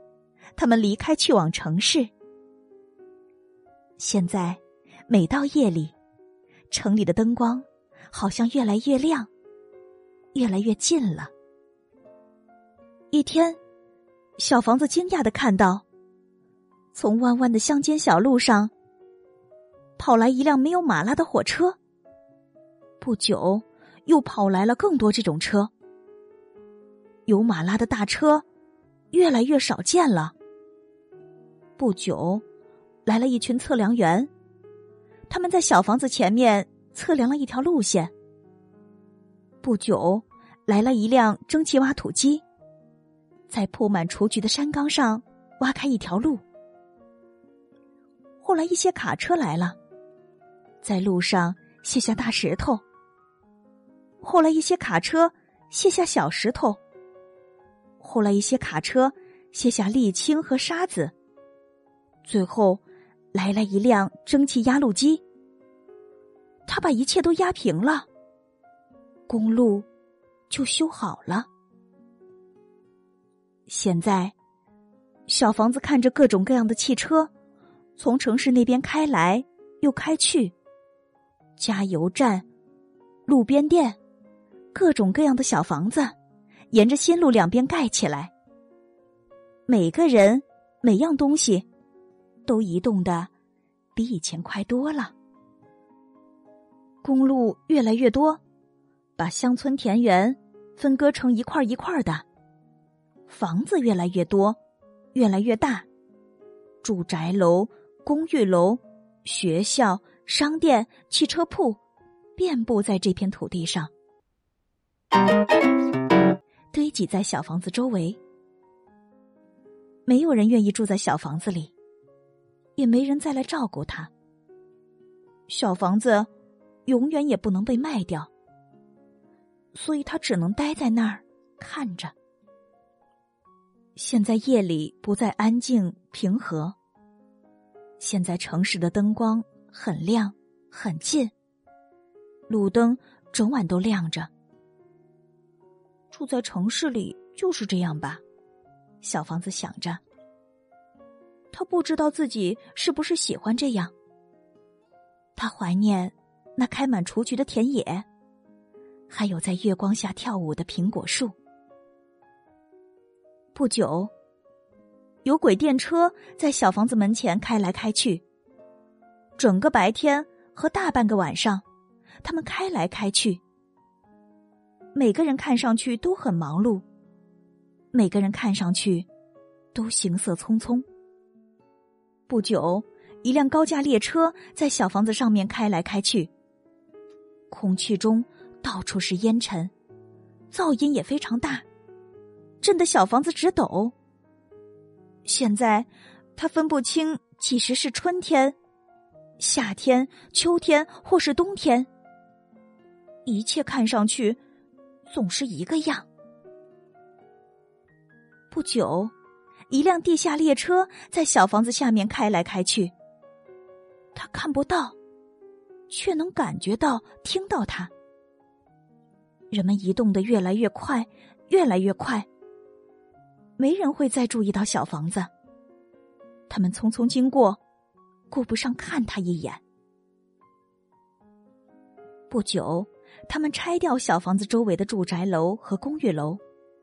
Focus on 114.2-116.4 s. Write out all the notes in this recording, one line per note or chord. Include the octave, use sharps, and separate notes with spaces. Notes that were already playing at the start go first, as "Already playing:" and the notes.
B2 G3 G4 A#5 C6
G#3 A#4 D#5
E4 A4 D#5 G#5 A#5
C4 E4 C#5
C3
C#3 F#3 G3 E4 A#4 B5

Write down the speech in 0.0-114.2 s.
他们离开去往城市。现在，每到夜里，城里的灯光好像越来越亮，越来越近了。一天，小房子惊讶的看到，从弯弯的乡间小路上。跑来一辆没有马拉的火车。不久，又跑来了更多这种车。有马拉的大车越来越少见了。不久，来了一群测量员，他们在小房子前面测量了一条路线。不久，来了一辆蒸汽挖土机，在铺满雏菊的山岗上挖开一条路。后来，一些卡车来了。在路上卸下大石头，后来一些卡车卸下小石头，后来一些卡车卸下沥青和沙子，最后来了一辆蒸汽压路机，他把一切都压平了，公路就修好了。现在，小房子看着各种各样的汽车从城市那边开来又开去，加油站、路边店，各种各样的小房子沿着新路两边盖起来。每个人、每样东西都移动的比以前快多了。公路越来越多，把乡村田园分割成一块一块的。房子越来越多，越来越大，住宅楼、公寓楼、学校、商店、汽车铺，遍布在这片土地上，